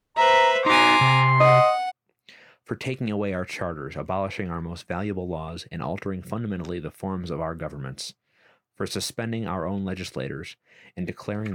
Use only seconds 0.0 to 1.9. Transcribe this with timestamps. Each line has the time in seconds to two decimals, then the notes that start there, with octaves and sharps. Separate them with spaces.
0.18 B4 C5 E5 A#5
0.66 D#4 F#4 G#5 A#5 C6 D6
1.01 C3
1.40 D#5 F#5